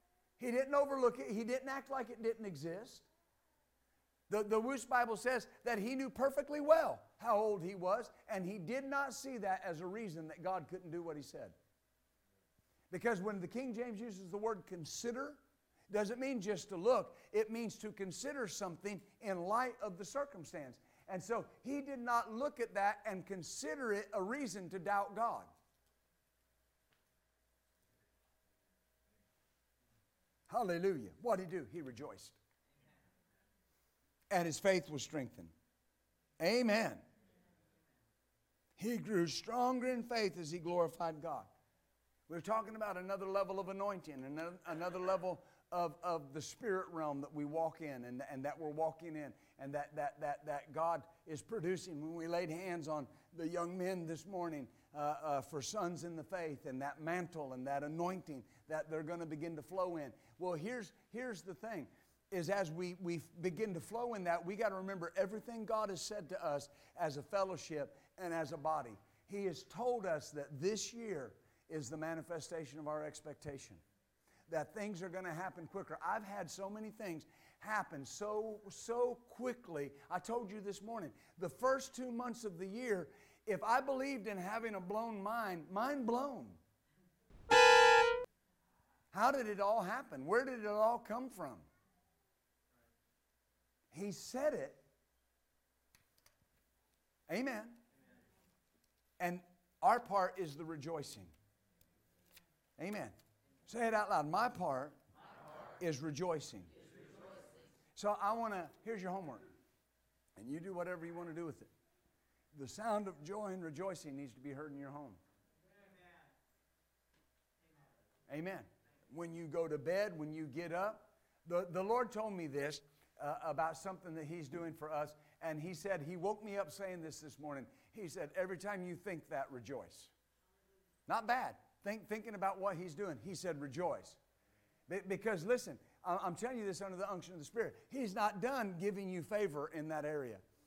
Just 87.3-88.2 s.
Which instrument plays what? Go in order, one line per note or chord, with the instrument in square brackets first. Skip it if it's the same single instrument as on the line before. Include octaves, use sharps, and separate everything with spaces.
[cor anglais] A#4 [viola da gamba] B4 [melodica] G#5 A5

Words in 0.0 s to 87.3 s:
he didn't overlook it, he didn't act like it didn't exist. The, the Wuest Bible says that he knew perfectly well how old he was, and he did not see that as a reason that God couldn't do what he said. Because when the King James uses the word consider, doesn't mean just to look, it means to consider something in light of the circumstance. And so he did not look at that and consider it a reason to doubt God. Hallelujah. What did he do? He rejoiced. And his faith was strengthened. Amen. He grew stronger in faith as he glorified God. We're talking about another level of anointing, another, another level of, of the spirit realm that we walk in and, and that we're walking in and that, that, that, that God is producing. When we laid hands on the young men this morning uh, uh, for sons in the faith and that mantle and that anointing that they're going to begin to flow in. Well, here's, here's the thing is as we, we begin to flow in that, we got to remember everything God has said to us as a fellowship and as a body. He has told us that this year is the manifestation of our expectation that things are going to happen quicker. I've had so many things happen so so quickly. I told you this morning, the first 2 months of the year, if I believed in having a blown mind, mind blown.